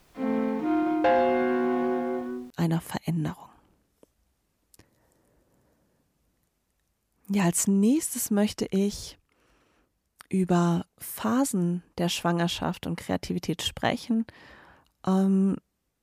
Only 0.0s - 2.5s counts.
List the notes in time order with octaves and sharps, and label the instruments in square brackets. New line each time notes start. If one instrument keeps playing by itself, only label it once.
[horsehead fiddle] A3 C4
D#4 F4
[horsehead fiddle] B3 F#4 [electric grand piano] C5 F5 G#5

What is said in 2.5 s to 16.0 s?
einer Veränderung. Ja, als nächstes möchte ich über Phasen der Schwangerschaft und Kreativität sprechen. Ähm,